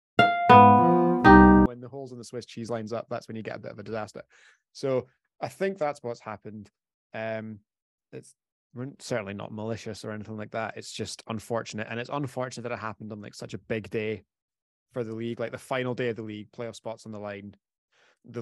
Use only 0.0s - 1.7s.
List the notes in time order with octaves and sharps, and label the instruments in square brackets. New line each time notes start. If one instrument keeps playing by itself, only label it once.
[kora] F5
[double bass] G#2 [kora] B3
[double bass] F3
[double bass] C2 G3 [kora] D#4 G4